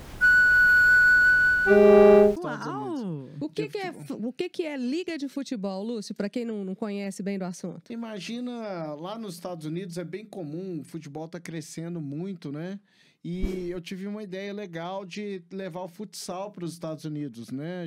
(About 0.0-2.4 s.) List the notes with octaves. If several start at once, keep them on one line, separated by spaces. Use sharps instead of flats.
F#6
G#3 G4